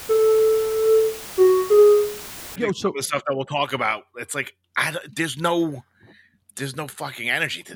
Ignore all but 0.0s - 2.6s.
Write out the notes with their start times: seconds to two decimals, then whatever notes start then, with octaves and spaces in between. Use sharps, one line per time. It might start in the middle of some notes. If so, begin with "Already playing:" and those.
0.09 A4
1.38 F#4
1.70 G#4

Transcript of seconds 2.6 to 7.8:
yo, so the stuff that we'll talk about, it's like I there's no there's no fucking energy to